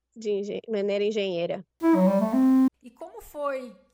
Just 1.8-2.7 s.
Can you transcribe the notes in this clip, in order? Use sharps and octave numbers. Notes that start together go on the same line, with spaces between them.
E4
F#3
G3
A3
C4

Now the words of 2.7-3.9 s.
E como foi